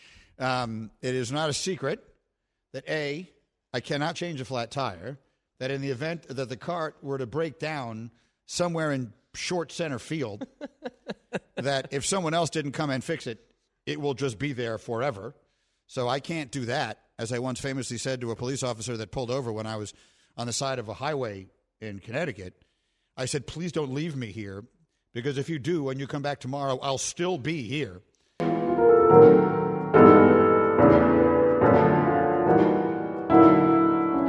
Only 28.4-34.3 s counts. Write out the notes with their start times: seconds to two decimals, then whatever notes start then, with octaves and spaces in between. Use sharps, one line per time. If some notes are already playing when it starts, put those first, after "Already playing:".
Already playing: E3 G#3 B3 F4
28.68 F4
28.78 A#4
28.89 A4
29.00 A4
29.10 D#3 F#3 A3 C4 A#4
29.94 G2 E3 G#3 B3 D#4 A4
30.78 E2 C#3 E3 A3 D4 B4
31.19 B4
31.61 F#2 D3 F3 A3
32.04 F4
32.46 E3 G3 A#3 D#4 F#4
33.30 D3 F#3 A#3 D#4 E4 F#4
34.13 C#4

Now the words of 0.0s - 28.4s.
um, it is not a secret that A, I cannot change a flat tire, that in the event that the cart were to break down somewhere in short center field, that if someone else didn't come and fix it, it will just be there forever. So I can't do that, as I once famously said to a police officer that pulled over when I was on the side of a highway in Connecticut. I said, please don't leave me here because if you do, when you come back tomorrow, I'll still be here.